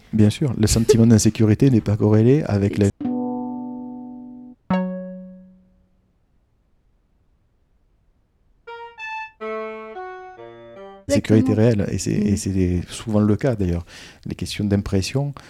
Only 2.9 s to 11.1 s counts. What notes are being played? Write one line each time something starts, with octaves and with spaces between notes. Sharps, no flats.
B3 D4
F#3 C#5
A#4
A5
A3
F#4
A#2
G3